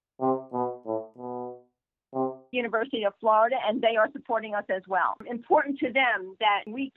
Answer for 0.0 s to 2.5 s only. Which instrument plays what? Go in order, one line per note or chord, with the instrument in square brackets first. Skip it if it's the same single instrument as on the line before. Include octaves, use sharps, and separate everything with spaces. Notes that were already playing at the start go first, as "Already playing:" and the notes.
[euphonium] C3
B2
A2
B2
C3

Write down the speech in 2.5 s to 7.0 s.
University of Florida and they are supporting us as well. Important to them that we